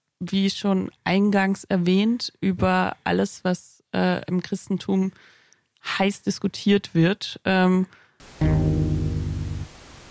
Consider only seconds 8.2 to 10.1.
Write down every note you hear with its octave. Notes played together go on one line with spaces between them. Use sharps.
G1 D#2 D#3